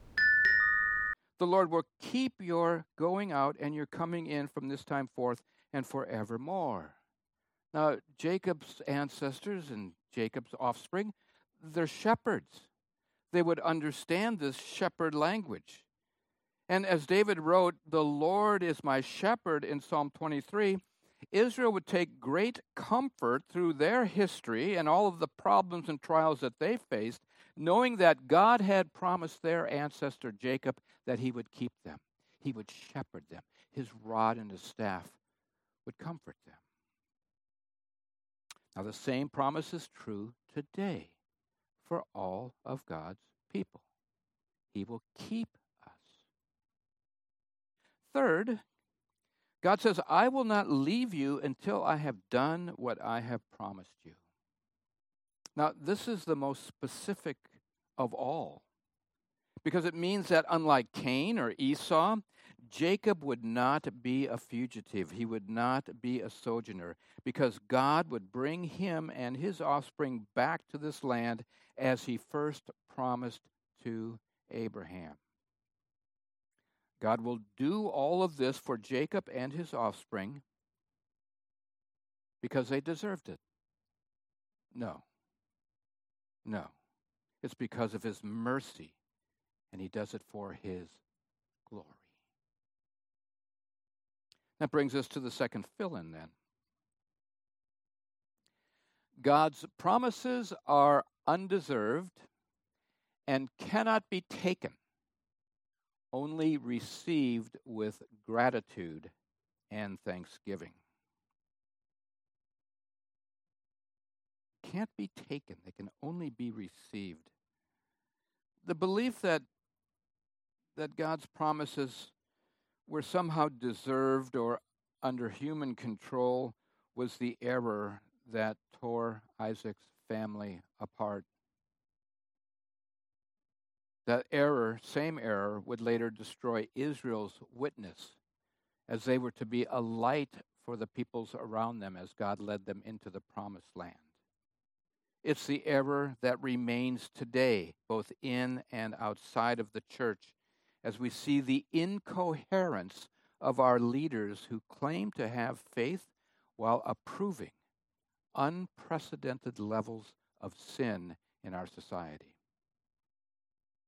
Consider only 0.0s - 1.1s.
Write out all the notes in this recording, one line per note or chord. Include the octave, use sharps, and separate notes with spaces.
F#6 A6
A#6
D#6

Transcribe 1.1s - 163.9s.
The Lord will keep your going out and your coming in from this time forth and forevermore. Now, Jacob's ancestors and Jacob's offspring, they're shepherds. They would understand this shepherd language. And as David wrote, The Lord is my shepherd in Psalm 23, Israel would take great comfort through their history and all of the problems and trials that they faced, knowing that God had promised their ancestor Jacob that he would keep them, he would shepherd them, his rod and his staff would comfort them. Now, the same promise is true today for all of God's people. He will keep. Third, God says, I will not leave you until I have done what I have promised you. Now, this is the most specific of all because it means that unlike Cain or Esau, Jacob would not be a fugitive. He would not be a sojourner because God would bring him and his offspring back to this land as he first promised to Abraham. God will do all of this for Jacob and his offspring because they deserved it. No. No. It's because of his mercy, and he does it for his glory. That brings us to the second fill in then. God's promises are undeserved and cannot be taken, only received with gratitude and thanksgiving. Can't be taken, they can only be received. The belief that that God's promises were somehow deserved or under human control was the error that tore Isaac's family apart. That error, same error, would later destroy Israel's witness as they were to be a light for the peoples around them as God led them into the promised land. It's the error that remains today, both in and outside of the church, as we see the incoherence of our leaders who claim to have faith while approving unprecedented levels of sin in our society.